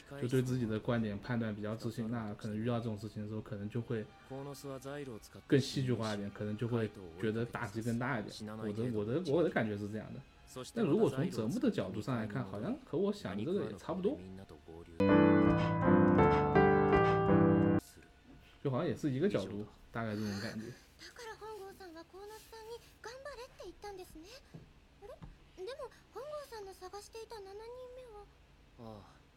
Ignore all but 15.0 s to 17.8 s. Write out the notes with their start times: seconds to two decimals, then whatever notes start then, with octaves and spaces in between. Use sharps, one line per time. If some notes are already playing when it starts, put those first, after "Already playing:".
Already playing: G2 B4
15.09 E3 A3 D4
15.46 A1
15.82 G2 F3 C4
16.18 D2 A4
16.55 D3 G3 G4
16.93 A1 G4
17.28 G2 E3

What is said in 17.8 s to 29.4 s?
就好像也是一个角度，大概这种感觉。んですねあれでも本郷 さんの探していた7人 目はああ